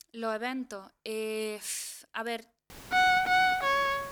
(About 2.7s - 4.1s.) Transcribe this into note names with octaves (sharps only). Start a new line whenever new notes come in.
F#5
F#5
C#5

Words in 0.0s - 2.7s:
Los eventos. eh, a ver,